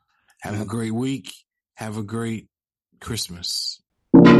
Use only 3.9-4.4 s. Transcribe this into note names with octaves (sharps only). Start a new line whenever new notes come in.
C#3 F3 A#3 D4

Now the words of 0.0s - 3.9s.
Have a great week. Have a great Christmas.